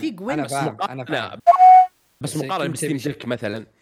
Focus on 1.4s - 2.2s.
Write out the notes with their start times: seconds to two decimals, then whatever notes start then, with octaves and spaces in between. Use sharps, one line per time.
1.47 F5
1.53 C#6
1.58 F#5